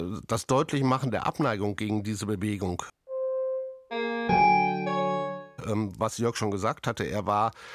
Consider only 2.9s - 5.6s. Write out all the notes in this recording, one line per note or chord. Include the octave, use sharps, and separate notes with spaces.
C5
A#3 G#4
D3 F#3 G5 G#5
C#5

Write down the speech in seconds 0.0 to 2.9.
das Deutlichmachen der Abneigung gegen diese Bewegung.